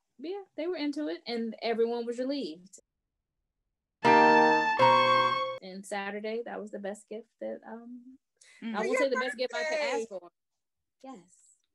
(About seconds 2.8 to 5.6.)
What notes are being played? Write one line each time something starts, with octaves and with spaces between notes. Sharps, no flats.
D#3 A#3 G4 G5 A5
B2 C5 A#5 C#6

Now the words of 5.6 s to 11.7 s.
And Saturday, that was the best gift that um Mm. I will say the best gift I could ask for. Yes.